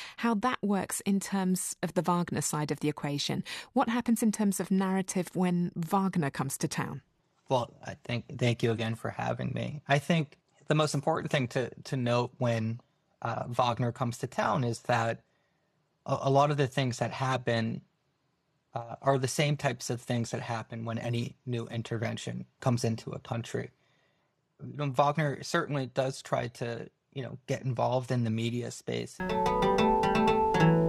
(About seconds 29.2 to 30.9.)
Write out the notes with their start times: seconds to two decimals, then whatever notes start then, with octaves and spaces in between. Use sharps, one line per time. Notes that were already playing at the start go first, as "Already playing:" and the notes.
Already playing: F#3
29.29 A3
29.46 B3
29.62 G3
29.78 A3
30.03 G3
30.15 A3
30.27 A3
30.54 F#3
30.60 E3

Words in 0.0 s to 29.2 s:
how that works in terms of the Wagner side of the equation? What happens in terms of narrative when Wagner comes to town? Well, I think thank you again for having me. I think the most important thing to to note when uh, Wagner comes to town is that a, a lot of the things that happen uh, are the same types of things that happen when any new intervention comes into a country you know, Wagner certainly does try to, you know, get involved in the media space